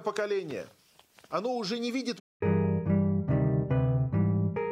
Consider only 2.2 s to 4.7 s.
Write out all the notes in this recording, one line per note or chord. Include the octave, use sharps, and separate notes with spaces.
G2 E3 G3 G#4 A#4
G2 E3 G3
D2 C3 D#3 G3
D2 C3 B4
G#2 E3 G3
G#4 A#4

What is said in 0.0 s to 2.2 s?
поколение, оно уже не видит